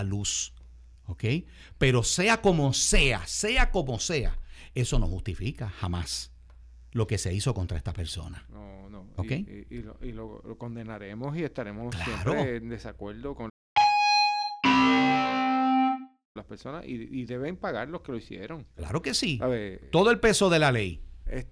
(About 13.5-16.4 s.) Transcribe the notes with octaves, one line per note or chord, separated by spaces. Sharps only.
G#5
C4 B5